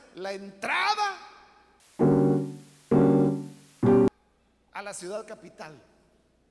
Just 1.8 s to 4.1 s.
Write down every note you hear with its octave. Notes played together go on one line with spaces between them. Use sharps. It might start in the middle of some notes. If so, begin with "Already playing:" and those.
D3 G3 A#3 C#4 F#4
D3 G3 A#3 C#4 F#4
B2 G3 C#4 G4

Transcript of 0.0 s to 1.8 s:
la entrada